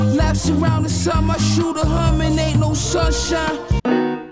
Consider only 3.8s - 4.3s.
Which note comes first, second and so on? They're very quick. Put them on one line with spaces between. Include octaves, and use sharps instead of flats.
B3 D#3 F#4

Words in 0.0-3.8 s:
laps around the sun, my shooter humming, ain't no sunshine.